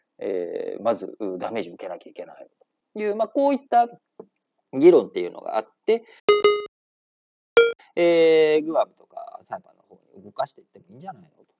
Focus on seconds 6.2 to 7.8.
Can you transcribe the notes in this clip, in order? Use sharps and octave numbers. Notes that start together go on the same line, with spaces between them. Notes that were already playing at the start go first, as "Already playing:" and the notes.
G#4
G#4
A#4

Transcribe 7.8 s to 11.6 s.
えー、グアムとか裁判の方に動かしていってもいいんじゃないの？